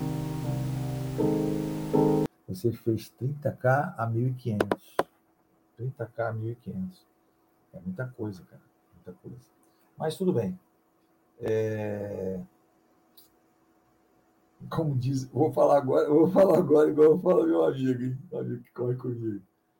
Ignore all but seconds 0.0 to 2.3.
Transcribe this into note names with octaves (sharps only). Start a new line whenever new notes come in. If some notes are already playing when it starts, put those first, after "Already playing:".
Already playing: C2 C3 D#3
C2 C3 D#3
D#3 G#3 C4 D#4 A4
D#3 G#3 C4 D#4 A4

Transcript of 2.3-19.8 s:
você fez 30k a 1.500. 30k a 1.500. É muita coisa, cara. Muita coisa. Mas tudo bem. É... Como diz, vou falar agora, vou falar agora igual eu falo meu amigo, hein? Meu amigo que corre comigo.